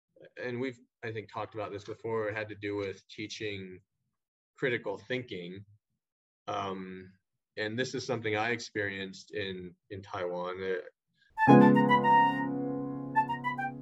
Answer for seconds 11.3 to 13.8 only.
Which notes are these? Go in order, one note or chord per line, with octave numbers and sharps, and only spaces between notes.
A5
C#3 F3 G#3 B3 G#5
A5
A#5
B5
A#5
A5
A#5
B5
G5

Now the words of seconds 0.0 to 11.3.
and we've I think talked about this before, it had to do with teaching critical thinking. Um, and this is something I experienced in in Taiwan.